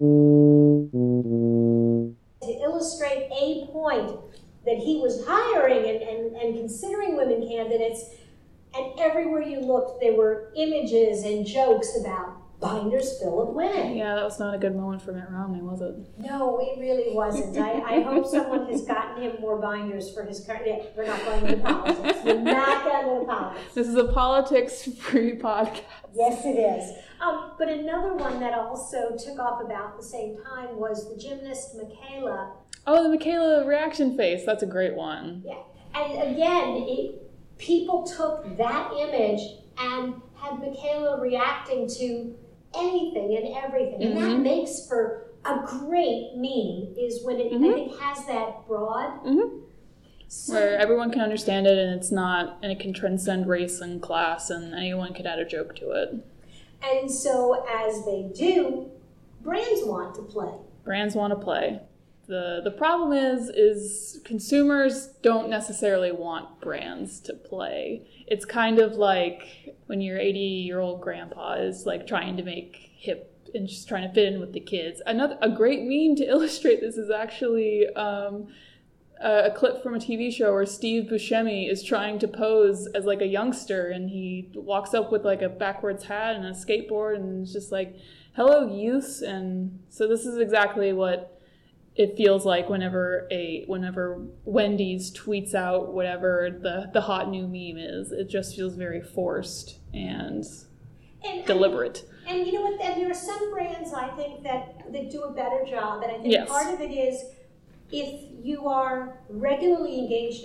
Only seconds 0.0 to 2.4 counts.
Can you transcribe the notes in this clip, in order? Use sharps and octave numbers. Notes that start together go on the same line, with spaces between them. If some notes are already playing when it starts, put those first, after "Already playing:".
Already playing: D3
B2
A#2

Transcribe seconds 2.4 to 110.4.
to illustrate a point that he was hiring and, and, and considering women candidates, and everywhere you looked, there were images and jokes about binders full of women. Yeah, that was not a good moment for Mitt Romney, was it? No, it really wasn't. I, I hope someone has gotten him more binders for his current. Yeah, we're not going into politics. We're not going into politics. This is a politics-free podcast. Yes, it is. Um, but another one that also took off about the same time was the gymnast McKayla. Oh, the McKayla reaction face. That's a great one. Yeah, and again, it, people took that image and had McKayla reacting to anything and everything, and that Mhm. makes for a great meme. Is when it I Mhm. think has that broad. hmm So, Where everyone can understand it, and it's not, and it can transcend race and class, and anyone could add a joke to it. and so as they do, brands want to play. Brands want to play. The The problem is, is consumers don't necessarily want brands to play. It's kind of like when your eighty year old grandpa is like trying to make hip and just trying to fit in with the kids. Another a great meme to illustrate this is actually. Um, a clip from a TV show where Steve Buscemi is trying to pose as like a youngster and he walks up with like a backwards hat and a skateboard and it's just like, hello, youth. And so this is exactly what it feels like whenever a whenever Wendy's tweets out whatever the, the hot new meme is. It just feels very forced and And, deliberate. And you know what? And there are some brands I think that that do a better job, and I think Yes. part of it is if you are regularly engaged